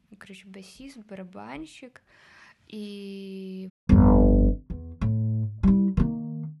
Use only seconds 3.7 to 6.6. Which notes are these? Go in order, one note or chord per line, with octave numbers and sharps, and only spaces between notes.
G1 F2
E2
A2
G3 E4
D#3 A#3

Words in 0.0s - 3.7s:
короче, басист, барабанщик и